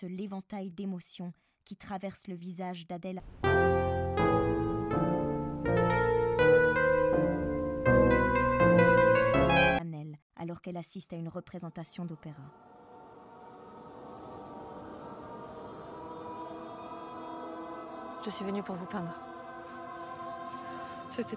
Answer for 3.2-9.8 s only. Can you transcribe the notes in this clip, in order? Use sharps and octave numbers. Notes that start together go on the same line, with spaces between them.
F2 C3 F3 G4
A#1 A2 E3 G#4
D#2 D3 F3 A4
A#1 A#2 F3 A#4
A4
A#4
D#2 D#3 B4
C5
D#2 D3 F3
C2 B2 C5
B4
C5
A#1 A2 F3 C5
B4
C5
C#5
C#2 C#3 F3 E5
G#5
G5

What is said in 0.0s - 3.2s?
l'éventail d'émotions qui traverse le visage d'Adèle